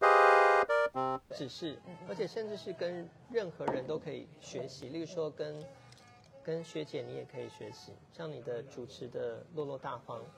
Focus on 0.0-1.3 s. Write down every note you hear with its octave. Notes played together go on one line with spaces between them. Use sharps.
G4 G#4 B4 C5 D#5 F5
A#4 D5
C3 C4